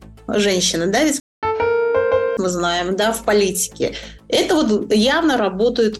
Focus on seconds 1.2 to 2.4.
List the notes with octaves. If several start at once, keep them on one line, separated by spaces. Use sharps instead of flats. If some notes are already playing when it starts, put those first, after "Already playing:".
A4
A#4
C5
C5